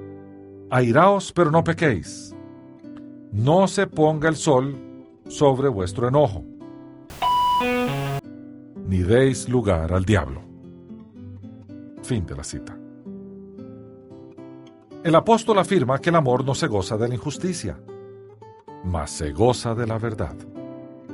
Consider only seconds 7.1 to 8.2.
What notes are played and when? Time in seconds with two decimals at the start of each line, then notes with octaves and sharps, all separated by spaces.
7.23 B5
7.61 B3
7.88 C#3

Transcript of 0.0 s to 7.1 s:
Airaos, pero no pequéis. No se ponga el sol sobre vuestro enojo,